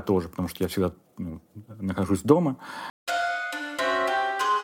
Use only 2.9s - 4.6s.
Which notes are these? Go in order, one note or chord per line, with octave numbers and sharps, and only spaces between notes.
D#5 F5 F#5
D4
C4 C#4 F#4 E5
G4
G#4 C6 F#6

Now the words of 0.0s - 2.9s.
тоже, потому что я всегда ну, нахожусь дома